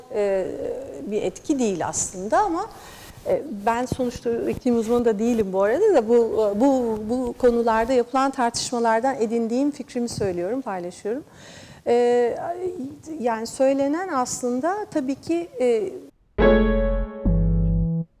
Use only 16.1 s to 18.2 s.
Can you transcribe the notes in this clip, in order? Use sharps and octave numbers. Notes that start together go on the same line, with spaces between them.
F1 G#3 A3 C#5
G1 E3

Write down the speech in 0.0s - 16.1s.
e, bir etki değil aslında ama e, ben sonuçta iklim uzmanı da değilim bu arada da bu bu bu konularda yapılan tartışmalardan edindiğim fikrimi söylüyorum, paylaşıyorum. Ee, yani söylenen aslında tabii ki e,